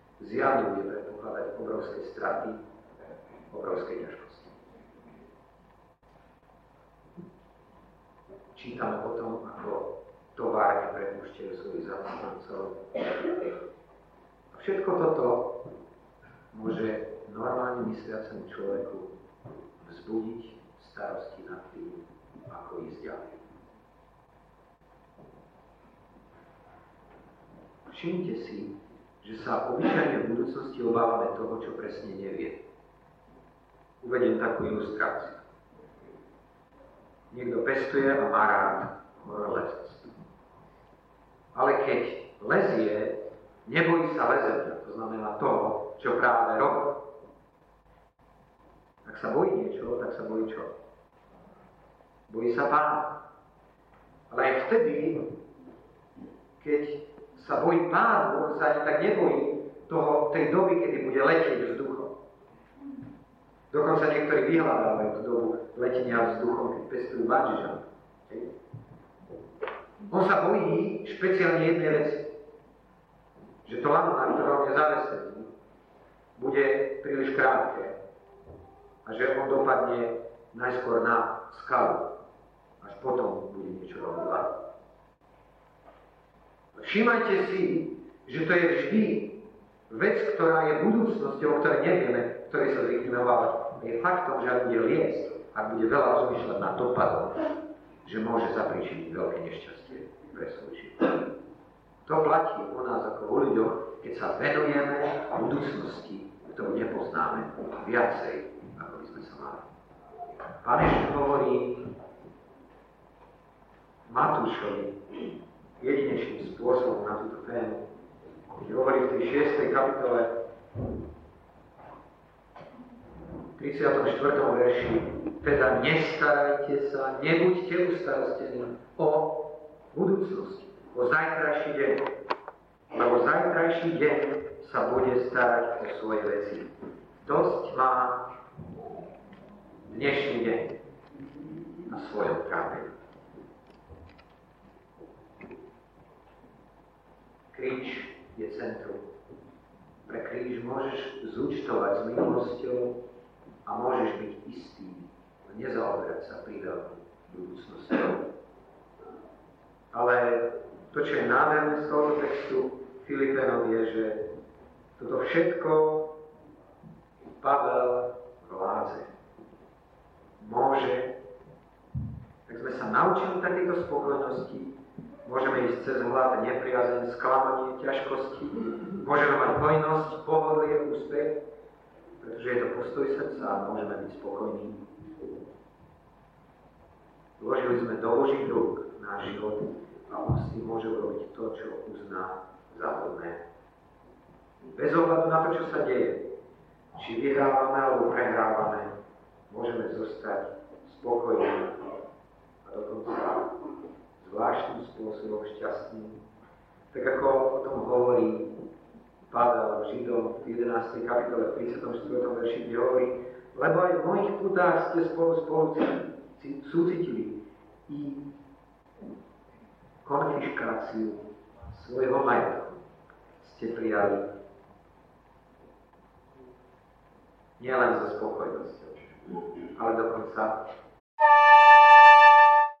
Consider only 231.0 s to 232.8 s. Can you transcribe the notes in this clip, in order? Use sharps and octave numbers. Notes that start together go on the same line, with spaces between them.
D5 A5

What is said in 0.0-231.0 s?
zjavne bude predpokladať obrovské straty, obrovské ťažkosti. Čítame o tom, ako továrne prepúšťajú svojich zamestnancov. Všetko toto môže normálne mysliacemu človeku vzbudiť starosti nad tým, ako ísť ďalej. Všimte si, že sa obyčajne v budúcnosti obávame toho, čo presne nevie. Uvediem takú ilustráciu. Niekto pestuje a má rád horolezectvo. Ale keď lezie, nebojí sa lezenia, to znamená toho, čo práve robí. Ak sa bojí niečo, tak sa bojí čo? Bojí sa pána. Ale aj vtedy, keď sa bojí pádu, on sa ani tak nebojí toho, tej doby, kedy bude letieť vzduchom. Dokonca niektorí vyhľadávajú tú dobu letenia vzduchom, keď pestujú bungee On sa bojí špeciálne jednej veci. Že to lano, na ktorom je zavesený, bude príliš krátke. A že on dopadne najskôr na skalu. Až potom bude niečo robiť Všímajte si, že to je vždy vec, ktorá je budúcnosťou, o ktorej nevieme, ktorej sa zvykneme obávať. Je faktom, že ak bude liesť, ak bude veľa rozmýšľať nad dopadom, že môže zapričiť veľké nešťastie pre svoj život. To platí u nás ako u ľuďoch, keď sa venujeme budúcnosti, ktorú nepoznáme, viacej, ako by sme sa mali. Pán ešte hovorí Matúšovi, jedinečným spôsobom na túto tému. Keď hovorí v tej 6. kapitole 34. verši Teda nestarajte sa, nebuďte ustarostení o budúcnosť, o zajtrajší deň. Lebo zajtrajší deň sa bude starať o svoje veci. Dosť má dnešný deň na svojom trápení. Kríž je centrum. Pre kríž môžeš zúčtovať s minulosťou a môžeš byť istý nezaoberať sa prírodou budúcnosťou. Ale to, čo je nádherné z tohoto textu Filipenov je, že toto všetko Pavel vládze. Môže. Tak sme sa naučili takéto spokojnosti, môžeme ísť cez hlad, nepriazeň, sklamanie, ťažkosti, môžeme mať hojnosť, pohodlie, úspech, pretože je to postoj srdca a môžeme byť spokojní. Vložili sme do Božích rúk náš život a on si môže urobiť to, čo uzná za hodné. Bez ohľadu na to, čo sa deje, či vyhrávame alebo prehrávame, môžeme zostať spokojní a dokonca zvláštnym spôsobom šťastní. Tak ako o tom hovorí Pavel Židom v 11. kapitole v 34. verši, kde hovorí, lebo aj v mojich putách ste spolu spolu súcitili i konfiškáciu svojho majetku ste prijali nielen so spokojnosťou, ale dokonca